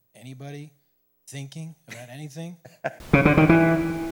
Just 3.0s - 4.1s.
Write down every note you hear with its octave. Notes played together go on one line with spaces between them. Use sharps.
C#3
D3
D#3
E3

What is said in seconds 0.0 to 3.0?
anybody, thinking about anything,